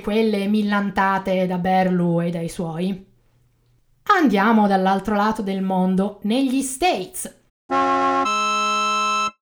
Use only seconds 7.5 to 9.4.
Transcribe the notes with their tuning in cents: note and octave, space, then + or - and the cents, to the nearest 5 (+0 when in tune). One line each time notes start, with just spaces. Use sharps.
C#4 -30 F#4 -45 E5 +0
G#3 +10 C6 -5 E6 +0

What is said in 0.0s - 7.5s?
quelle millantate da Berlu e dai suoi. Andiamo dall'altro lato del mondo, negli States,